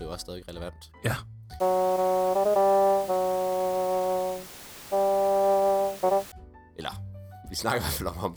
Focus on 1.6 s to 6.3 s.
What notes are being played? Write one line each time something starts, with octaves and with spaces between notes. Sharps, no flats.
F#3
F#3
G3
G#3
G3
F#3
G3
F#3
G3